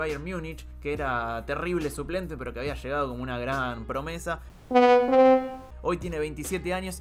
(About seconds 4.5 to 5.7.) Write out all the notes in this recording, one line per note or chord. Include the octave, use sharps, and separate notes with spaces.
B3
C4